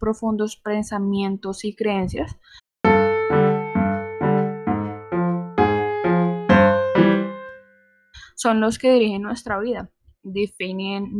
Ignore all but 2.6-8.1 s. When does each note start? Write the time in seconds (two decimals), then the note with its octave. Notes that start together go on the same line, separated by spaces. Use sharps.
2.84 G2 A4
3.30 D3 G3
3.75 G2
4.21 D3 G3
4.67 G#2
5.12 F3
5.58 G#2 G#4
6.04 F3
6.49 G2 C5
6.95 E3 G3